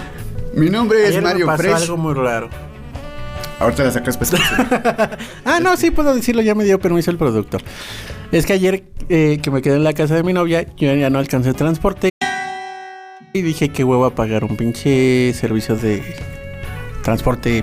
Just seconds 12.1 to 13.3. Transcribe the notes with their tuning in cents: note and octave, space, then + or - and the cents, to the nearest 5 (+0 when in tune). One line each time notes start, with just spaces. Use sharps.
F#4 +40 G5 +25 B5 +0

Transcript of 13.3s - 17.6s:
y dije que huevo a pagar un pinche servicio de transporte